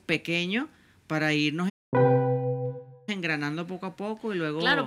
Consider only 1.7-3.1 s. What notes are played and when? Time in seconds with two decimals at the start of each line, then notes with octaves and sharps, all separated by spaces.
1.93 C3 B4 G5